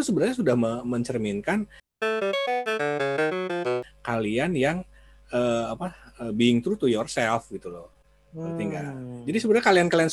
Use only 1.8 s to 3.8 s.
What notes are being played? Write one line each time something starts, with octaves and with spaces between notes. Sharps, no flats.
A3
G3
C#5
B3
A3
D3
C#3
D#3
F#3
F3
B2